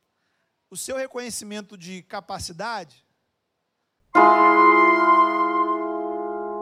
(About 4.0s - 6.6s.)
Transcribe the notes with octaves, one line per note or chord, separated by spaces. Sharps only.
G#3 E4 F4 C6